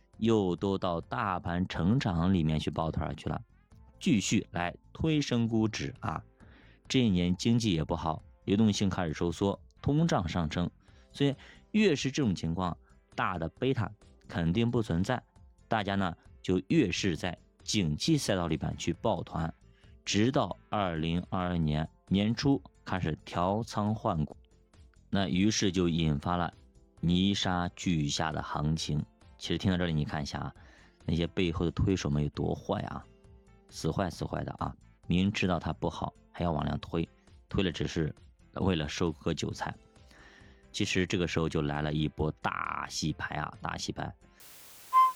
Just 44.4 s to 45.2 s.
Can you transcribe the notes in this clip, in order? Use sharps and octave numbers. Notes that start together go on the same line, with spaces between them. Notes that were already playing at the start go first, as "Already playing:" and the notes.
C6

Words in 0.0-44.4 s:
又都到大盘成长里面去抱团去了，继续来推升估值啊！这一年经济也不好，流动性开始收缩，通胀上升，所以越是这种情况，大的贝塔肯定不存在，大家呢就越是在景气赛道里边去抱团，直到二零二二年年初开始调仓换股，那于是就引发了泥沙俱下的行情。其实听到这里，你看一下啊，那些背后的推手们有多坏啊，死坏死坏的啊！明知道它不好，还要往量推，推了只是为了收割韭菜。其实这个时候就来了一波大洗牌啊，大洗牌！